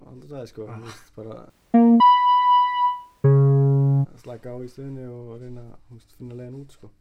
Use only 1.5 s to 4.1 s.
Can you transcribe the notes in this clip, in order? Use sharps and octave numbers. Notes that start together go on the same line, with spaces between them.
A#3
B5
C#3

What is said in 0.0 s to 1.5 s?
sagði sko, Ah. veist, bara